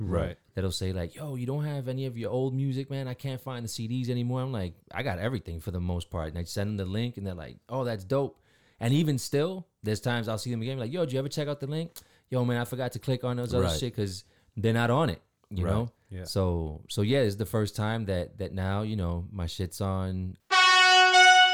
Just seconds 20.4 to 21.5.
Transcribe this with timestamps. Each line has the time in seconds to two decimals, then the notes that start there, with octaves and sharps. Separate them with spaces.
20.51 F#4
21.13 F#5